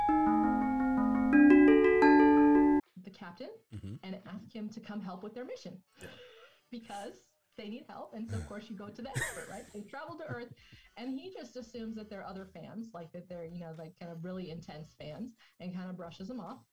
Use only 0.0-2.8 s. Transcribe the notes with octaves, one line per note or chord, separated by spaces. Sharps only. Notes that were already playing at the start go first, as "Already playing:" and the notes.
Already playing: G#5
D#4
A3
C4
C4
C4
A3
C4
D4
F#4
A4
F#4
D4 A5
A4
D4
F#4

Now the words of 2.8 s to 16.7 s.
the captain Mhm. and ask him to come help with their mission because they need help. And so, of course, you go to the expert, right? They travel to Earth, and he just assumes that they're other fans, like that they're, you know, like kind of really intense fans, and kind of brushes them off.